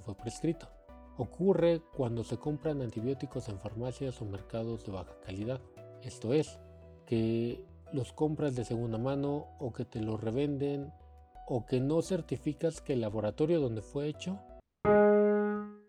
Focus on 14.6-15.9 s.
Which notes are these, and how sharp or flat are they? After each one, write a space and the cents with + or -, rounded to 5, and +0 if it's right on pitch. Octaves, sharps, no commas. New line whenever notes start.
G#3 +0 G#4 +0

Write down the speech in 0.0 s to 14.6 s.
fue prescrito. Ocurre cuando se compran antibióticos en farmacias o mercados de baja calidad. Esto es, que los compras de segunda mano o que te los revenden o que no certificas que el laboratorio donde fue hecho